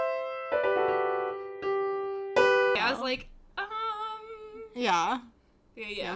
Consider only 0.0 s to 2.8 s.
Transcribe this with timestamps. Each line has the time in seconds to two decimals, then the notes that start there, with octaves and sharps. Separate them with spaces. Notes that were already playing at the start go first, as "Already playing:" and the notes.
Already playing: C5 E5
0.52 B4 D5
0.63 G4 B4
0.76 F#4 A4
0.88 G4
1.62 G4
2.36 G4 B4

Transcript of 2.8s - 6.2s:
I was like, um. Yeah, Yeah. yeah, Yeah.